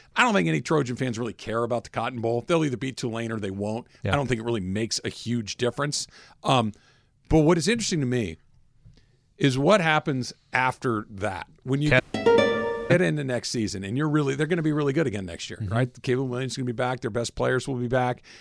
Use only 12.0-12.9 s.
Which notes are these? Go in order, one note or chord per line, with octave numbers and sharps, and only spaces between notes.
E5
A#4
D5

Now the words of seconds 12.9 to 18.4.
get into next season and you're really they're going to be really good again next year right caleb williams is going to be back their best players will be back